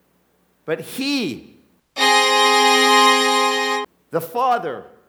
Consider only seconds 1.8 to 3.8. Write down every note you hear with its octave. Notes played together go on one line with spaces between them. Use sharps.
C4 G#4 C6 A#6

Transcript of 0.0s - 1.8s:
but he,